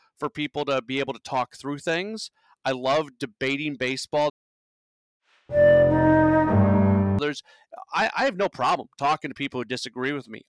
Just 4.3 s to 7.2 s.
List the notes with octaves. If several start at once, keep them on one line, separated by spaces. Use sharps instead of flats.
F1 D5
D#4
G2 A3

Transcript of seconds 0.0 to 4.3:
for people to be able to talk through things. I love debating baseball.